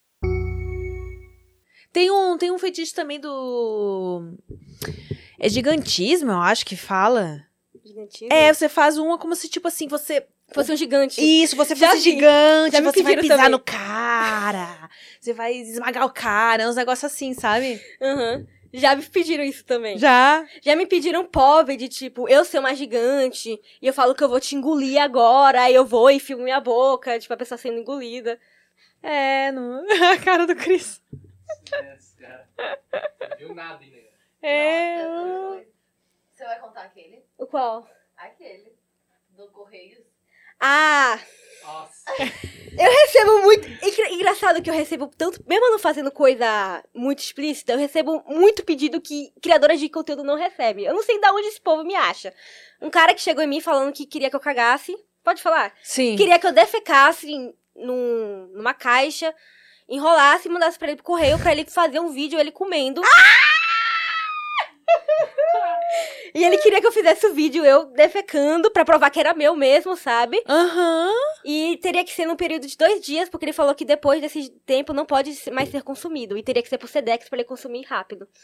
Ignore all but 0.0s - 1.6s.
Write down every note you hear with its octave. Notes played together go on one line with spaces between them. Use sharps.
A#1 F2 F#4 C#7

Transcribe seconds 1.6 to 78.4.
Tem um, tem um fetiche também do. É gigantismo, eu acho que fala. Gigantismo. É, você faz uma como se, tipo assim, você. Fosse um gigante. Isso, você Já fosse vi. gigante, Já você vai pisar também. no cara. Você vai esmagar o cara, uns negócios assim, sabe? Aham. Já me pediram isso também. Já? Já me pediram pobre de tipo, eu ser uma gigante, e eu falo que eu vou te engolir agora, aí eu vou e filmo minha boca, tipo, a pessoa sendo engolida. É, não... a cara do Cris. Cara. Não viu nada, hein, né? É. Nossa, dois. Você vai contar aquele? O qual? Aquele. Do Correios. Ah, Nossa. eu recebo muito. Engra- Engraçado que eu recebo tanto, mesmo eu não fazendo coisa muito explícita, eu recebo muito pedido que criadoras de conteúdo não recebem. Eu não sei de onde esse povo me acha. Um cara que chegou em mim falando que queria que eu cagasse. Pode falar? Sim. Queria que eu defecasse em- num, numa caixa, enrolasse e mandasse pra ele pro correio pra ele fazer um vídeo ele comendo. e ele queria que eu fizesse o vídeo eu defecando pra provar que era meu mesmo, sabe? Aham. E teria que ser num período de dois dias, porque ele falou que depois desse tempo não pode mais ser consumido. E teria que ser por Sedex pra ele consumir rápido.